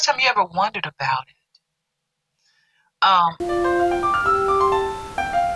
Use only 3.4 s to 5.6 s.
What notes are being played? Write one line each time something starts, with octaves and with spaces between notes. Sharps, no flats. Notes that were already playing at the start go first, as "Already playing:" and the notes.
Already playing: F4
D5
C5
F5
G5
D6
F6
G4 E6
D6
C6
A5
G5
F5